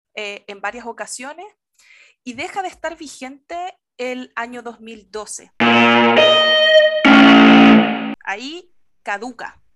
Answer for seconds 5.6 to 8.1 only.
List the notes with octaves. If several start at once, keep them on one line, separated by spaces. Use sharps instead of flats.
A#2
D#5
A3 C#4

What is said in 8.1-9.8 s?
Ahí caduca.